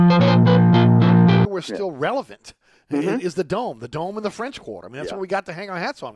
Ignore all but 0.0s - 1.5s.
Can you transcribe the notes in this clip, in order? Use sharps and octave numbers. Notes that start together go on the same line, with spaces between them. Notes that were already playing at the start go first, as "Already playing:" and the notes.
Already playing: F3
C5
A#2 C#5
C5
F3 B4
A#2 F4
F3 E4
A#2 G4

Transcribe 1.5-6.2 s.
we're still relevant mm-hmm. is the dome, the dome and the French Quarter. I mean, that's what we got to hang our hats on